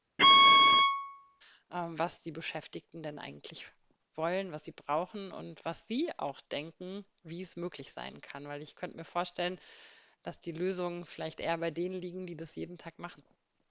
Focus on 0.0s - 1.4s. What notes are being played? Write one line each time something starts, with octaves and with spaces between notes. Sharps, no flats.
C#6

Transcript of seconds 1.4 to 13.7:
äh, was die Beschäftigten denn eigentlich wollen, was sie brauchen und was sie auch denken, wie es möglich sein kann. Weil ich könnte mir vorstellen, dass die Lösungen vielleicht eher bei denen liegen, die das jeden Tag machen